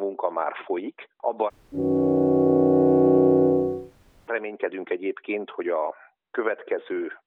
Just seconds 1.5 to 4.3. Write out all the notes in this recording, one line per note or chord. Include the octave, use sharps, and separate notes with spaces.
F#2 D#3 C#4 F#4 B4